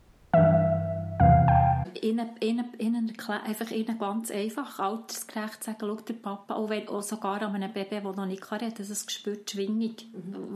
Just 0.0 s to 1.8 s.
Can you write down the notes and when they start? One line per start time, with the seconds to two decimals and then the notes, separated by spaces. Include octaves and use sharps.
0.34 G2 E3 E5
1.20 E2 C3 E3 F5
1.48 G5